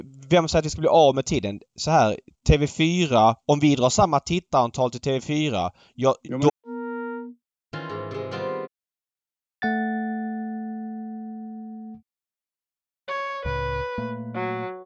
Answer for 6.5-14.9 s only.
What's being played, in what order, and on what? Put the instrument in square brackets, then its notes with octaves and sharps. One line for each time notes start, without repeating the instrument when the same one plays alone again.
[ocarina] B3 [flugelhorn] A#4
[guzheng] D#3 E3 C#4 F4
G#2
C3 G#3
D#3 G3 B3 C4 F4
[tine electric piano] A3 F#5 A6
[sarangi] C#5
[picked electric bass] C#2 A2 C#3 [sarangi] B4
[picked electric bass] A#2 A3 A#3
[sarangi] F#3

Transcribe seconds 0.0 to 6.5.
Vem säger att vi ska bli av med tiden? Så här, TV4, om vi drar samma tittarantal till TV4. Ja, jo, men då...